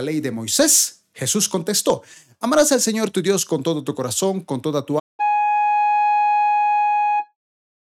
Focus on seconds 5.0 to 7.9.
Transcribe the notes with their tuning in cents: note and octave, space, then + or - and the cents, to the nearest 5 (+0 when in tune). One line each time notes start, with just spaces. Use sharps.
G#5 +5